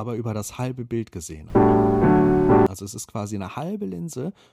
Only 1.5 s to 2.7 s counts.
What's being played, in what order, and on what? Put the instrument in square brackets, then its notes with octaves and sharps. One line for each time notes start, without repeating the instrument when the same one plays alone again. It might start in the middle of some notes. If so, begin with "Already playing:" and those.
[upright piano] A2 G3 D4 F#4
D3 F#3 A3
A2 G3 D4 F#4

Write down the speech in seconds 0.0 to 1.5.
aber über das halbe Bild gesehen.